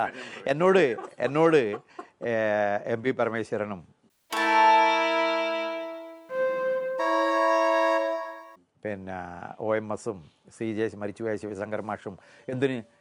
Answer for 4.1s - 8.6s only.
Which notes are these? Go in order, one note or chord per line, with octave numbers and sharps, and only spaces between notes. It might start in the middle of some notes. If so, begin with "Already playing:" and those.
A3 E4 A#4 A5
C5
E4 C#5 A#5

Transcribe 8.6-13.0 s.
പിന്നെ ഒ എം എസും സി ജെ മരിച്ചുപോയ ശിവശങ്കർ മാഷും എന്തിന്